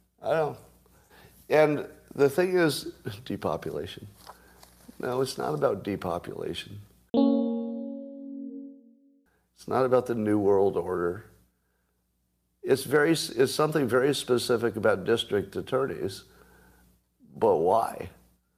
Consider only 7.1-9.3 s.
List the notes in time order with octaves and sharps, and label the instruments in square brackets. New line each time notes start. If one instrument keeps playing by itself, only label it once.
[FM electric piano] A#3 C#4